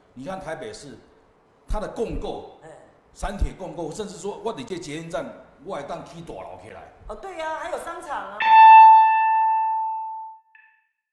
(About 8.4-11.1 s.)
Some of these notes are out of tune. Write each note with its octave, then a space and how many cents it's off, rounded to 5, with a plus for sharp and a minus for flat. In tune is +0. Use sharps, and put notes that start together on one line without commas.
A5 +10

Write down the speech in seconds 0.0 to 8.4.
你看台北市，它的共构，三铁共购，甚至说我得这捷运站，我还当起大楼起来。哦，对呀，还有商场啊。